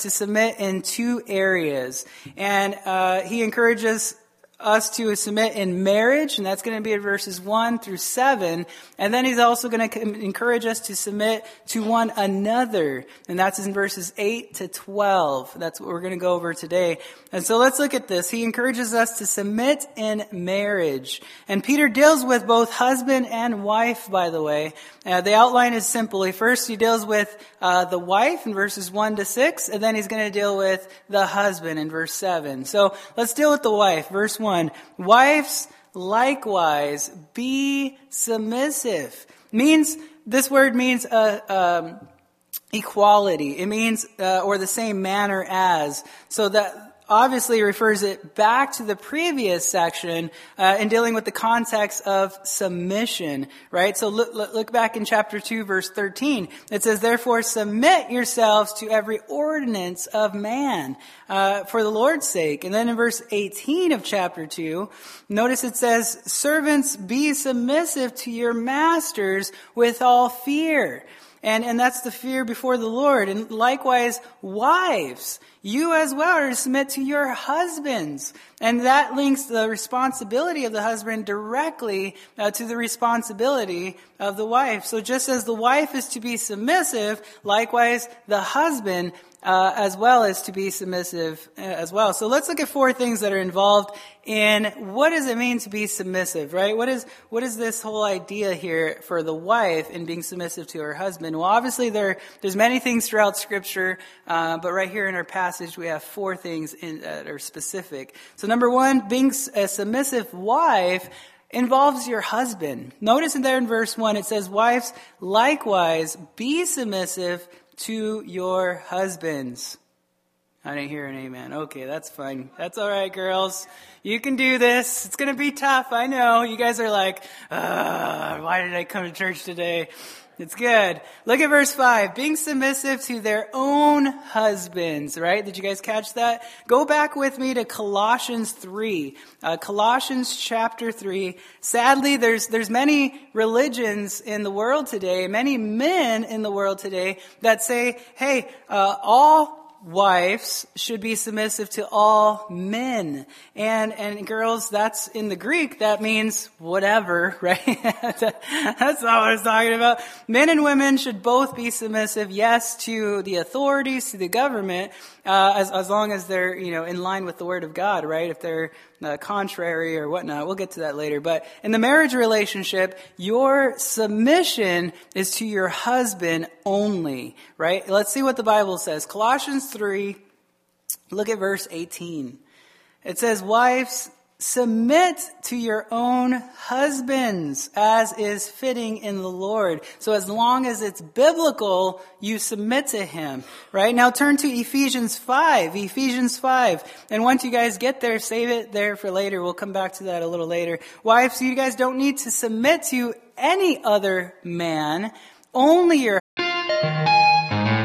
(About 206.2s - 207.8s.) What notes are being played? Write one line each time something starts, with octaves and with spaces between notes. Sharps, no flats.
F4
D#5
D#3
G#5
G#2
A2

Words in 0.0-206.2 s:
to submit in two areas. And uh, he encourages us to submit in marriage, and that's going to be in verses 1 through 7. And then he's also going to encourage us to submit to one another, and that's in verses 8 to 12. That's what we're going to go over today. And so let's look at this. He encourages us to submit in marriage. And Peter deals with both husband and wife, by the way. Uh, the outline is simply first he deals with uh, the wife in verses 1 to 6, and then he's going to deal with the husband in verse 7. So let's deal with the wife. Verse 1. 1. Wives, likewise, be submissive. Means, this word means, uh, um, equality. It means, uh, or the same manner as. So that, obviously refers it back to the previous section uh, in dealing with the context of submission, right? So look, look back in chapter 2, verse 13. It says, Therefore submit yourselves to every ordinance of man uh, for the Lord's sake. And then in verse 18 of chapter 2, notice it says, Servants, be submissive to your masters with all fear. And, and that's the fear before the Lord. And likewise, wives, you as well are to submit to your husbands. And that links the responsibility of the husband directly uh, to the responsibility of the wife. So just as the wife is to be submissive, likewise, the husband uh, as well as to be submissive uh, as well. So let's look at four things that are involved in what does it mean to be submissive, right? What is what is this whole idea here for the wife in being submissive to her husband? Well, obviously there there's many things throughout Scripture, uh, but right here in our passage we have four things in, that are specific. So number one, being a submissive wife involves your husband. Notice in there in verse 1, it says, Wives, likewise, be submissive to your husbands. I didn't hear an amen. Okay, that's fine. That's all right, girls. You can do this. It's going to be tough. I know. You guys are like, why did I come to church today? It's good. Look at verse 5. Being submissive to their own husbands, right? Did you guys catch that? Go back with me to Colossians 3. Uh, Colossians chapter 3. Sadly, there's, there's many religions in the world today, many men in the world today that say, hey, uh, all wives should be submissive to all men. And, and girls, that's in the Greek, that means whatever, right? that's not what I was talking about. Men and women should both be submissive, yes, to the authorities, to the government, uh, as, as long as they're, you know, in line with the Word of God, right? If they're uh, contrary or whatnot, we'll get to that later. But in the marriage relationship, your submission is to your husband only, right? Let's see what the Bible says. Colossians 3, look at verse 18. It says, Wives, Submit to your own husbands as is fitting in the Lord. So as long as it's biblical, you submit to him. Right? Now turn to Ephesians 5. Ephesians 5. And once you guys get there, save it there for later. We'll come back to that a little later. Wives, you guys don't need to submit to any other man only your